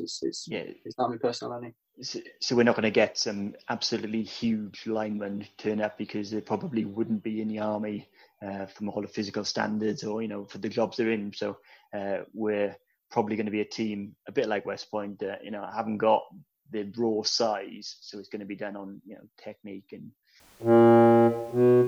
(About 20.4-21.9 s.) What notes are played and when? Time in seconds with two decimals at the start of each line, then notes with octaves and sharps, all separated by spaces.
20.62 A#2
21.51 B2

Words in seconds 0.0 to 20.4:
It's it's yeah. it's army personnel only. So, so we're not going to get some absolutely huge linemen turn up because they probably wouldn't be in the army uh, from all the physical standards or you know for the jobs they're in. So uh, we're probably going to be a team a bit like West Point. Uh, you know, haven't got the raw size, so it's going to be done on you know technique and